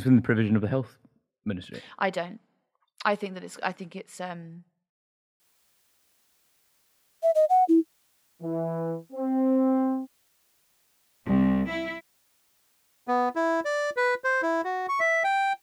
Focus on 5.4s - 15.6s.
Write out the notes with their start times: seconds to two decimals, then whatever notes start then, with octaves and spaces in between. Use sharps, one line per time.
7.23 E5
7.35 D#5
7.50 F#5
7.69 E4
8.42 E3
9.13 C4
11.24 C2
11.69 E4
13.08 B3
13.36 E4
13.65 D5
13.97 B4
14.24 C5
14.42 E4
14.64 F#4
14.89 C#6
15.00 E5
15.24 G5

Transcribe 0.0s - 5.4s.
within the provision of the health ministry. I don't. I think that it's. I think it's. Um.